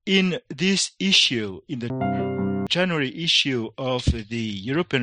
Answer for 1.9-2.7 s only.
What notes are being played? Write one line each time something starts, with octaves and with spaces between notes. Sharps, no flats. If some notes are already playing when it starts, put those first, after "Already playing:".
Already playing: C3
G2 F5
G3
G2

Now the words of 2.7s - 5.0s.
January issue of the European